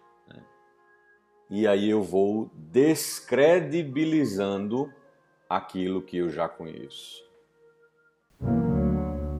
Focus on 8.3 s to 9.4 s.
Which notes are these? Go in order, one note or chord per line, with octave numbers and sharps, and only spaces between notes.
B1 F#2 C#3 E3 A#3
D2 D3 F#3